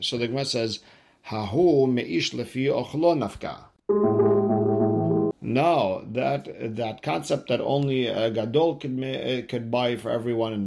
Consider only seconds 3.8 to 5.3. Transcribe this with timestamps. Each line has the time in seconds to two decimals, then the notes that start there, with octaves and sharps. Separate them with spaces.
3.89 G#3
4.03 A2
4.19 G#3
4.34 G#3
4.49 A2
4.65 G#3
4.80 A2
4.95 E3
5.10 G#3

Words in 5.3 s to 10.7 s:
No, that that concept that only a gadol could uh, could buy for everyone and